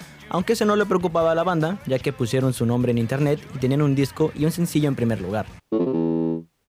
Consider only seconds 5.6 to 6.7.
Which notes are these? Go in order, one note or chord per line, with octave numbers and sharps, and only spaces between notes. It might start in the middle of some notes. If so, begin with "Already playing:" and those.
A2
F2
C3
E2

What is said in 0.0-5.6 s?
aunque eso no le preocupaba a la banda, ya que pusieron su nombre en internet y tenían un disco y un sencillo en primer lugar.